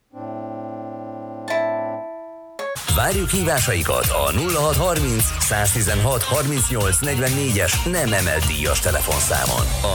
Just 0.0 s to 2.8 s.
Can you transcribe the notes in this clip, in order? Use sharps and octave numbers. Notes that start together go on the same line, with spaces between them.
A2 C4 D4
E4 A5
C#5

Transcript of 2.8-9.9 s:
Várjuk hívásaikat a 0630 116 38 44-es nem emelt díjas telefonszámon.